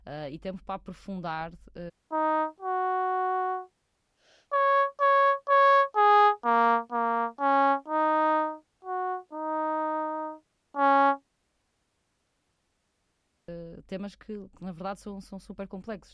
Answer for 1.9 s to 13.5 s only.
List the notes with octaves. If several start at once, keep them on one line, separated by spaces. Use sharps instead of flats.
D#4
F#4
C#5
C#5
C#5
G#4
A#3
A#3
C#4
D#4
F#4
D#4
C#4